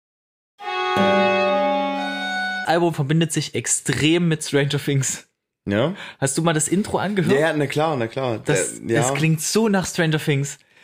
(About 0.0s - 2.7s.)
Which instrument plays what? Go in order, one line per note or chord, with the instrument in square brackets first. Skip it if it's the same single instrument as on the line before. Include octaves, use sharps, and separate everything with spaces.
[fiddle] F#4 G#4
[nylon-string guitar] G3
[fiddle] C#4
F#5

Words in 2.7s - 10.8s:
Album verbindet sich extrem mit Stranger Things. Ja. Hast du mal das Intro angehört? Ja, na klar, na klar. Das, ja. das klingt so nach Stranger Things.